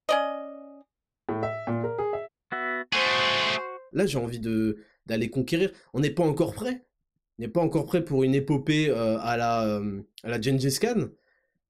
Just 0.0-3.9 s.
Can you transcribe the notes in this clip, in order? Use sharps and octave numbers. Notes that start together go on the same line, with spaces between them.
C#4 D5 D#5
A2
E5
A#2
A#4
G#4
E5
B3 F#4 E5
A3 F#4 G#4 C5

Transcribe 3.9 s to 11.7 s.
Là, j'ai envie d'aller conquérir. On n'est pas encore prêt. On n'est pas encore prêt pour une épopée euh, à la, euh, à la Khan.